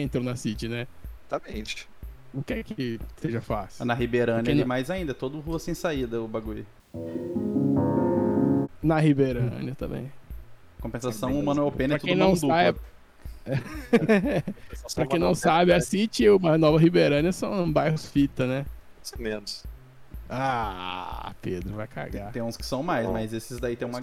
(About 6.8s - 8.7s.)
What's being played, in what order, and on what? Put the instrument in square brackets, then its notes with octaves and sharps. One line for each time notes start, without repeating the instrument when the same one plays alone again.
[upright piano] E2
F3
G#3
C#3
E2
F3
G#3
C#3